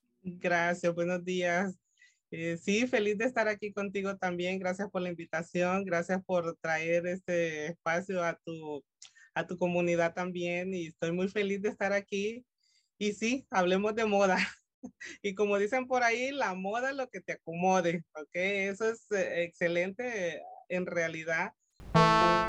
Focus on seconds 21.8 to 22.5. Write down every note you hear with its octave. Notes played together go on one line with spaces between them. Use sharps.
E3 A3
F3